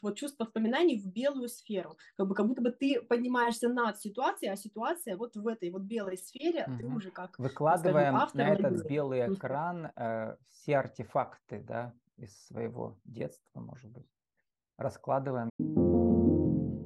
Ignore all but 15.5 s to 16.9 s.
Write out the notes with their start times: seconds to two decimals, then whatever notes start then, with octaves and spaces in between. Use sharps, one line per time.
15.59 D#3
15.77 F2
15.93 A#3
16.10 F2
16.26 D#3
16.44 F1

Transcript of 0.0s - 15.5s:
вот чувств воспоминаний в белую сферу. Как бы как будто бы ты поднимаешься над ситуацией, а ситуация вот в этой вот белой сфере, угу. ты уже как... Выкладываем скажем, автор, на этот белый экран э, все артефакты, да, из своего детства, может быть. Раскладываем